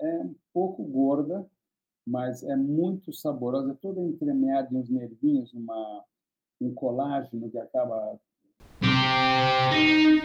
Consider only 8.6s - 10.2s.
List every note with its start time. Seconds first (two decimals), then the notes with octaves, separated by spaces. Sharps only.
8.83 C4 G4
9.72 D#4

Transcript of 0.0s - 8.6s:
É um pouco gorda, mas é muito saborosa, é toda entremeada em uns nervinhos, uma, um colágeno que acaba.